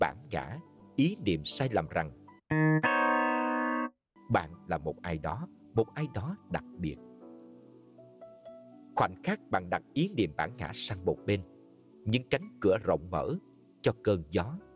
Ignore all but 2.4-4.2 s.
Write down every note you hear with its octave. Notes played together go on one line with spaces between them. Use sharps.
D#3
B3 D#4 C5 C#5